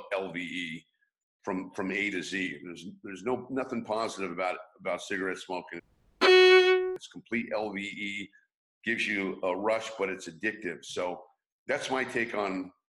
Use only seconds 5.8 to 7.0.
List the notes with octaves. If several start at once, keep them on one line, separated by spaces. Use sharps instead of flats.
F#4